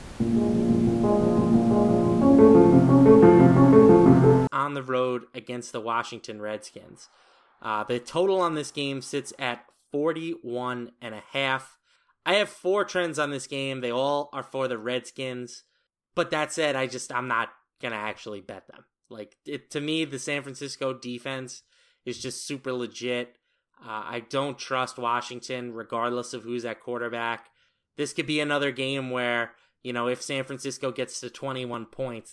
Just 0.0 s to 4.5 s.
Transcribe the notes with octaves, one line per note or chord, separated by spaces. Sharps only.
A#2
G#3
F3
A#2
A#2
G#3
F3
A#2
A#2
G#3
F3
A#2
C#4
A3
F3
C3
C#4
A3
F3
C3
C#4
A3
F3
C3
A4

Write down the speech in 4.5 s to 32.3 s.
on the road against the Washington Redskins. Uh, the total on this game sits at 41 and a half. I have four trends on this game. They all are for the Redskins. But that said, I just, I'm not going to actually bet them. Like, it, to me, the San Francisco defense is just super legit. Uh, I don't trust Washington, regardless of who's at quarterback. This could be another game where, you know, if San Francisco gets to 21 points,